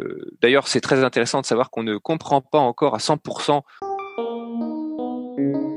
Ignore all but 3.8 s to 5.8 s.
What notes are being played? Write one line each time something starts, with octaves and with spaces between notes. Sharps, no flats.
G4
D6
A#3
D#4
B3
C#3
D#4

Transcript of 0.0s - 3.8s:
d'ailleurs, c'est très intéressant de savoir qu'on ne comprend pas encore à 100%